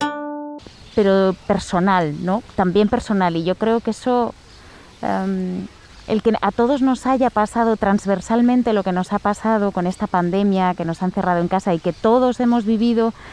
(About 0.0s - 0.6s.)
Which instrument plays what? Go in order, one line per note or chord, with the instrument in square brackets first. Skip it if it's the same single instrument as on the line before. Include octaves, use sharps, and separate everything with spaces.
[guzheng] D4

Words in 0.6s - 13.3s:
pero personal, ¿no? También personal. Y yo creo que eso, em, el que a todos nos haya pasado transversalmente lo que nos ha pasado con esta pandemia que nos ha encerrado en casa y que todos hemos vivido